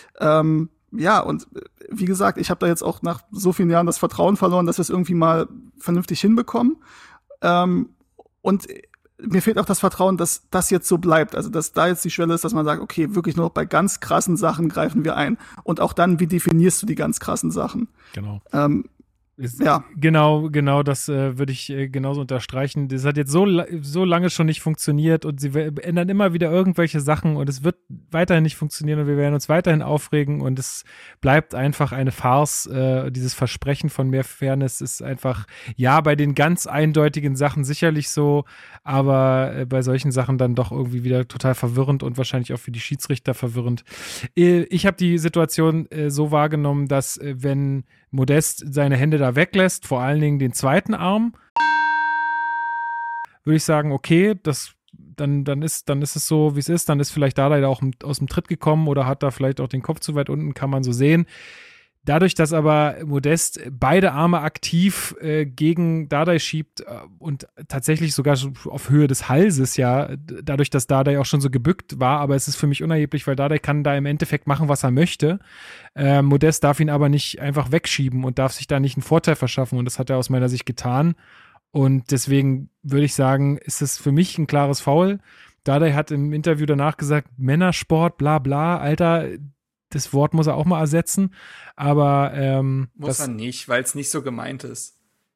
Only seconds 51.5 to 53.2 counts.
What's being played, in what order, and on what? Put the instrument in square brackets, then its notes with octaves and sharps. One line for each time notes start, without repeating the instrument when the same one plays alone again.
[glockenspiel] A#5 G6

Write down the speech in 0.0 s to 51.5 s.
Ähm, ja, und äh, wie gesagt, ich habe da jetzt auch nach so vielen Jahren das Vertrauen verloren, dass wir es irgendwie mal vernünftig hinbekommen. Ähm, und mir fehlt auch das Vertrauen, dass das jetzt so bleibt. Also, dass da jetzt die Schwelle ist, dass man sagt, okay, wirklich nur noch bei ganz krassen Sachen greifen wir ein. Und auch dann, wie definierst du die ganz krassen Sachen? Genau. Ähm, Ist, Ja. Genau, genau, das äh, würde ich äh, genauso unterstreichen. Das hat jetzt so, so lange schon nicht funktioniert und sie ändern immer wieder irgendwelche Sachen und es wird weiterhin nicht funktionieren und wir werden uns weiterhin aufregen und es bleibt einfach eine Farce. Äh, dieses Versprechen von mehr Fairness ist einfach, ja, bei den ganz eindeutigen Sachen sicherlich so, aber äh, bei solchen Sachen dann doch irgendwie wieder total verwirrend und wahrscheinlich auch für die Schiedsrichter verwirrend. Äh, Ich habe die Situation äh, so wahrgenommen, dass äh, wenn Modest seine Hände da weglässt, vor allen Dingen den zweiten Arm,